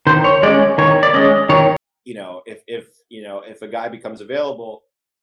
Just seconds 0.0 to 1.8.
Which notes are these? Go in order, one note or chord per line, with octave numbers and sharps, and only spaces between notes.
D#3 C5
C#5
G#3 C#4 D5
D#3 C#5
D5
G#3 C#4 D#5
D#3 C#5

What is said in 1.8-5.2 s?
you know, if if you know, if a guy becomes available,